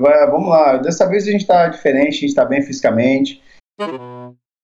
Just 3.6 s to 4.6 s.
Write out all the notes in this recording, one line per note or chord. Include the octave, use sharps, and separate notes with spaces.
G#3
E3
C3
B2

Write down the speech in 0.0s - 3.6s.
vamos lá. Dessa vez a gente tá diferente, a gente tá bem fisicamente.